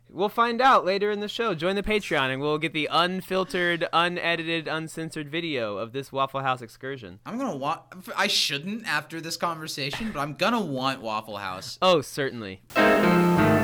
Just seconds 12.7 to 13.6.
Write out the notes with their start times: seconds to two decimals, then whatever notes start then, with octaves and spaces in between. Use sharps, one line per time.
12.76 G#3 A#3 C4 D#4 C5 E5
13.03 F3 A4 C5
13.37 G#1 D#3 A3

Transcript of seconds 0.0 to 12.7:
We'll find out later in the show. Join the Patreon, and we'll get the unfiltered, unedited, uncensored video of this Waffle House excursion. I'm gonna want. I shouldn't after this conversation, but I'm gonna want Waffle House Oh, certainly.